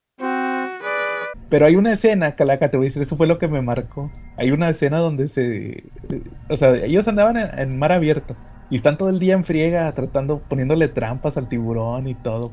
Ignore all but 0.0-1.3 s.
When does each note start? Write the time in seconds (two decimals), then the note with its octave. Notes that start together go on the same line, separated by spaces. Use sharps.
0.21 C4 F#4 C5
0.82 G#4 B4 D5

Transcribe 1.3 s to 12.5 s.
pero hay una escena, Calaca, te voy a decir, eso fue lo que me marcó. Hay una escena donde se. eh, O sea, ellos andaban en, en mar abierto y están todo el día en friega tratando, poniéndole trampas al tiburón y todo.